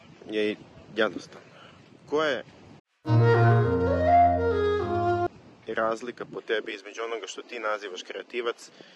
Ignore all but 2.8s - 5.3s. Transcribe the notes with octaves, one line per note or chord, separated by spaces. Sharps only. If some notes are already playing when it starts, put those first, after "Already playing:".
A#2 D#4
A#4
A#2 F4
G#4
F2 A#4
A#4
C#5
D#5
F5
D#5
A#4
G#4
G#2 F4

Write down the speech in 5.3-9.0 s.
je razlika po tebi između onoga što ti nazivaš kreativac